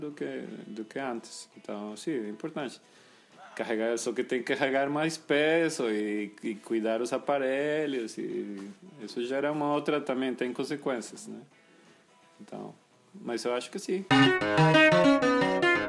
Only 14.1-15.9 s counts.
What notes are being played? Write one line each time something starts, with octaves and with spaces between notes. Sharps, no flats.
C3
F#4
G#2
D#3
D#4
F3
C#4
B3
F#3
F4
G#2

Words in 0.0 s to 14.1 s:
do que do que antes. Então, sim, é importante. Carregar, só que tem que carregar mais peso e, e cuidar os aparelhos e isso gera uma outra também tem consequências, né? Então, mas eu acho que sim,